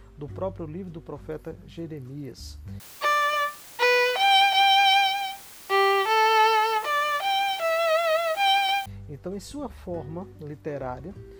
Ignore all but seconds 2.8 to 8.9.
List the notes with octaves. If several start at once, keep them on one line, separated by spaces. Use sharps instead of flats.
D5
B4
G5
G5
G4
A4
D5
G5
E5
G5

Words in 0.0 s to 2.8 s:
do próprio livro do profeta Jeremias.